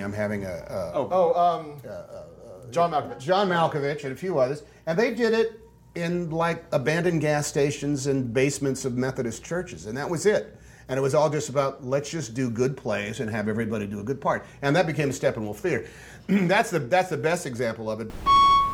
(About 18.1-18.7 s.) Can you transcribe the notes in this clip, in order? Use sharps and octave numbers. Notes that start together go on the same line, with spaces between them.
C#6